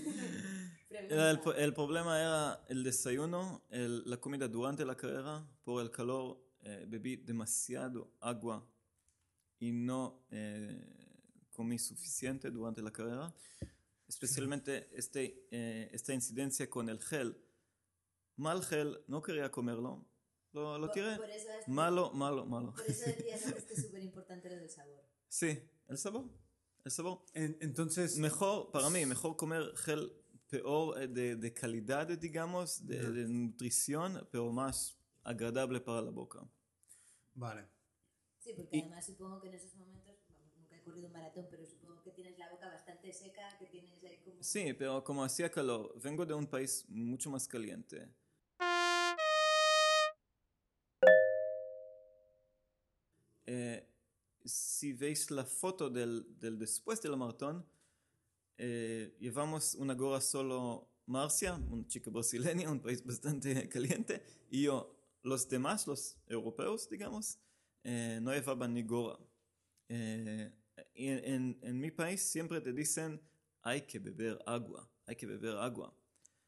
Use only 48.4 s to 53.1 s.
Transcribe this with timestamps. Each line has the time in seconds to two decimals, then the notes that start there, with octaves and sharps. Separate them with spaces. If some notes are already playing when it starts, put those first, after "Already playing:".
48.61 F4
49.19 D#5
51.03 C5 D#5